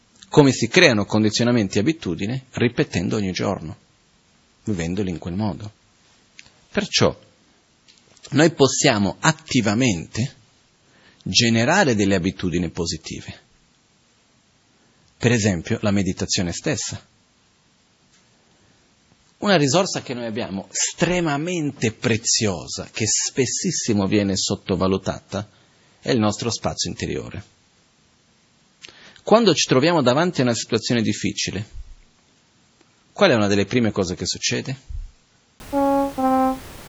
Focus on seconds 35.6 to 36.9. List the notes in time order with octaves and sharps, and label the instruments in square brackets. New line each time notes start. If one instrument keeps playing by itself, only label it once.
[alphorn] C#4
C4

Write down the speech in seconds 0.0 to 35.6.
Come si creano condizionamenti e abitudini? Ripetendo ogni giorno, vivendoli in quel modo. Perciò noi possiamo attivamente generare delle abitudini positive per esempio, la meditazione stessa. Una risorsa che noi abbiamo estremamente preziosa, che spessissimo viene sottovalutata, è il nostro spazio interiore. Quando ci troviamo davanti a una situazione difficile, qual è una delle prime cose che succede?